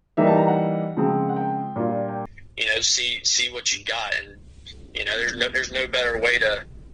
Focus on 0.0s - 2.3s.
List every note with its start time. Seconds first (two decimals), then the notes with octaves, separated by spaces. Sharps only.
0.17 E3 G3 A#3 D#4 E5
0.27 A5
0.37 A#5
0.48 F#5
0.97 C#3 F3 G#3 C4
1.29 F#5
1.36 G5
1.76 A#2 G3 A#3 D4 F4
2.08 G5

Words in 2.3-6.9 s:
you know see see what you got. And you know, there's no there's no better way to